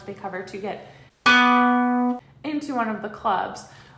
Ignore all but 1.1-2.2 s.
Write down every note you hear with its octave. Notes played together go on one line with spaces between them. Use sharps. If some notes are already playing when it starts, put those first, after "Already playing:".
B3 B4 B5 D6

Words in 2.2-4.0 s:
into one of the clubs.